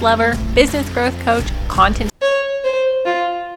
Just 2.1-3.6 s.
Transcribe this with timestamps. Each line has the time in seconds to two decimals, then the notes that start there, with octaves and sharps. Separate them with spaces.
2.22 C#5
2.64 C5
3.05 F4